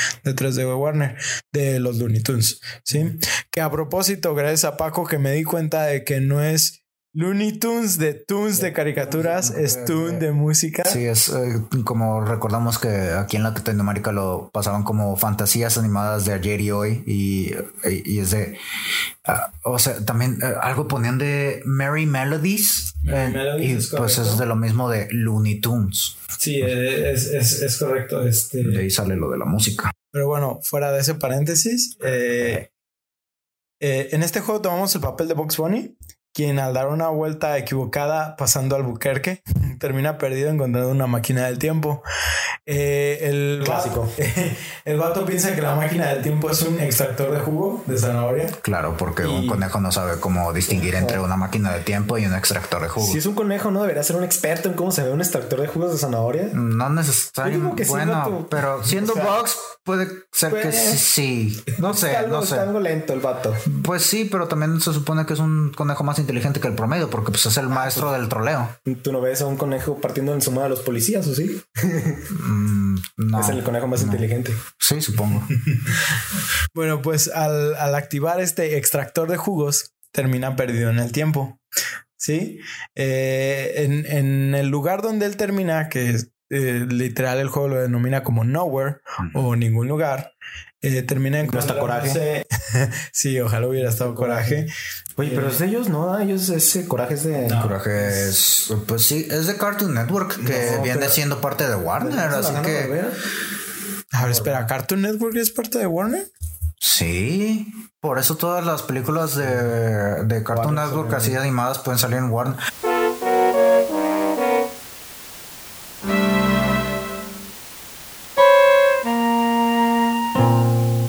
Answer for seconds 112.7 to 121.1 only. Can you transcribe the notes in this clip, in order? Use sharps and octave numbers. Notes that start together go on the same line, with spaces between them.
B3 F4 A4
F#3 B3 F#4 A#4
F#2 A#3 C#5
G2 D#4
A#3 B3 C#4 A#4
C2 G3 A3 D4 C5 E5
C5 C#5 B5
A#3 A#5
A#2 C4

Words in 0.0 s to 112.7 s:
de 3D de Warner, de los Looney Tunes, ¿sí? Que a propósito, gracias a Paco que me di cuenta de que no es Looney Tunes de Tunes de caricaturas, es Tune de música. Sí, es eh, como recordamos que aquí en Latinoamérica lo pasaban como fantasías animadas de ayer y hoy y, y- y es de, ah, o sea, también eh, algo ponían de Merry Melodies Merry eh, Melodies, y es pues es de lo mismo de Looney Tunes. Sí, es, es, es correcto. Este... De ahí sale lo de la música. Pero bueno, fuera de ese paréntesis, eh, eh, en este juego tomamos el papel de Box Bunny, quien al dar una vuelta equivocada pasando al Buquerque, termina perdido encontrando una máquina del tiempo. Eh, el, Clásico. el vato piensa que la máquina del tiempo es un extractor de jugo de zanahoria. Claro, porque Y- un conejo no sabe cómo distinguir entre una máquina de tiempo y un extractor de jugo. Si es un conejo, ¿no? Debería ser un experto en cómo se ve un extractor de jugos de zanahoria. No necesariamente. sí, bueno, pero siendo O sea, Box puede ser que pues, sí, sí. No sé, algo, no sé. está algo lento el vato. Pues sí, pero también se supone que es un conejo más inteligente que el promedio, porque pues es el maestro del troleo. Tú no ves a un conejo partiendo en su madre a los policías, ¿o sí? Mm, no. es el conejo más inteligente. Sí, supongo. Bueno, pues al, al activar este extractor de jugos, termina perdido en el tiempo. Sí. Eh, en, en el lugar donde él termina, que es, eh, literal el juego lo denomina como nowhere o ningún lugar, eh, termina en está Coraje. sí, ojalá hubiera estado coraje. Oye, pero es de ellos, ¿no? Ah, Ellos, ese coraje es de. Coraje es, pues sí, es de Cartoon Network, que No, viene pero- siendo parte de Warner, ¿Se así que? A ver, espera, ¿Cartoon Network es parte de Warner? Sí. Por eso todas las películas de, de Cartoon Network así animadas pueden salir en Warner.